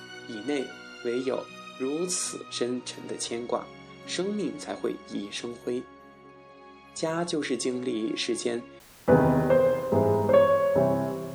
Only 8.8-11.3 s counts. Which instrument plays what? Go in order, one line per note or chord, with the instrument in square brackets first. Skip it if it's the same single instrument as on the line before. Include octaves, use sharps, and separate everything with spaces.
[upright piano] E2 C3 D#3 B4
C5
G#2 E3 G3 B3
C5
C#5
C3 E3 G3 C4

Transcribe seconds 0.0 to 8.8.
以内唯有如此深沉的牵挂，生命才会熠熠生辉。家就是经历世间